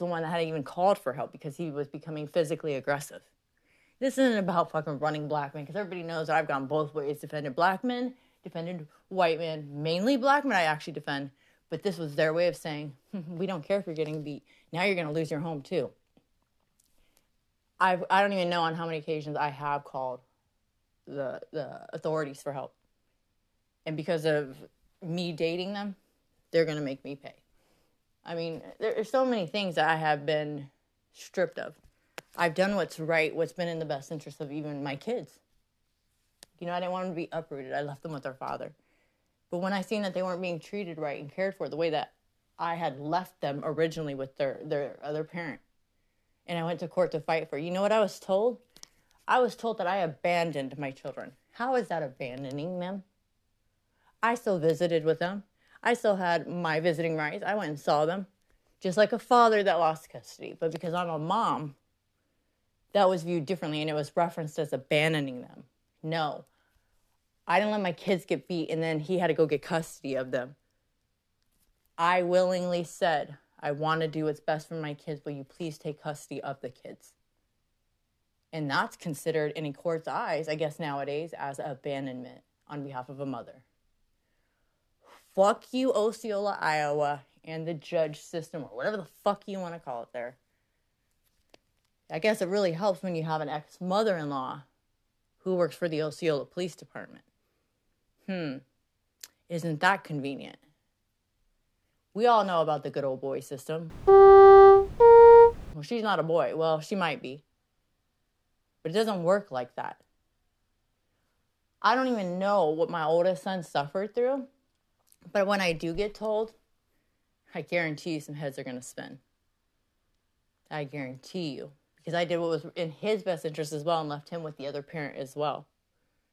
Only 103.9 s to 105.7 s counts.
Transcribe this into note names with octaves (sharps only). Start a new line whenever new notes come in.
G4
A#4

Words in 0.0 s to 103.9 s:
the one that had even called for help because he was becoming physically aggressive. This isn't about fucking running black men because everybody knows that I've gone both ways, defended black men, defended white men, mainly black men I actually defend. But this was their way of saying, hmm, we don't care if you're getting beat. Now you're going to lose your home too. I've, I don't even know on how many occasions I have called the, the authorities for help. And because of me dating them, they're going to make me pay. I mean, there are so many things that I have been stripped of. I've done what's right, what's been in the best interest of even my kids. You know, I didn't want them to be uprooted. I left them with their father. But when I seen that they weren't being treated right and cared for the way that I had left them originally with their, their other parent, and I went to court to fight for, you know what I was told? I was told that I abandoned my children. How is that abandoning them? I still visited with them. I still had my visiting rights. I went and saw them, just like a father that lost custody. But because I'm a mom, that was viewed differently and it was referenced as abandoning them. No, I didn't let my kids get beat and then he had to go get custody of them. I willingly said, I want to do what's best for my kids. Will you please take custody of the kids? And that's considered in a court's eyes, I guess nowadays, as abandonment on behalf of a mother. Fuck you, Osceola, Iowa, and the judge system, or whatever the fuck you want to call it there. I guess it really helps when you have an ex mother in law who works for the Osceola Police Department. Hmm, isn't that convenient? We all know about the good old boy system.